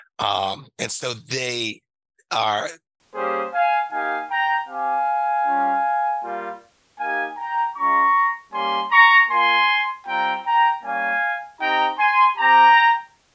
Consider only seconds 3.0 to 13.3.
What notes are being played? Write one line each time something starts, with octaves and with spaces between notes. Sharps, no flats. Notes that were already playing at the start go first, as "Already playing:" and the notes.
G3 A#3 C#4 G4 G#4 C5
F5 G#5
A#3 D#4 G4 F5 G#5
G5 A#5
C4 G4 F5 G#5
G3 C#4 F4
G3 A#3 F4
A#3 D#4 G4 F5 G#5
G5 A#5
G#3 C#4 F4 A#5 C#6
G3 A#3 C#4 G4 G#5 C6
A#5 C#6
A#3 F4 G#5 C6
G3 C4 F4 G5 A#5
G5 A#5
G3 A#3 C#4 F5 G#5
C4 D#4 G4 G5 A#5
G#5 C6
C4 G4 G5 A#5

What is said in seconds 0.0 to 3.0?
um and so they are